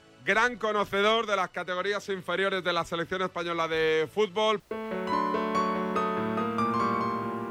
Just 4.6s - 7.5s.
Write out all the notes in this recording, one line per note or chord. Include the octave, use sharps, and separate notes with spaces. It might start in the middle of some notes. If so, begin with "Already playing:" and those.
A3
F#3
B5
D4 C6
A3
F#3 C#6
F#3
A3 D#6
A2
A#3 D#6
A#2 D6
C6
G3 C#6
C#6
G3 C6
A#2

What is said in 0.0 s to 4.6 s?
gran conocedor de las categorías inferiores de la selección española de fútbol.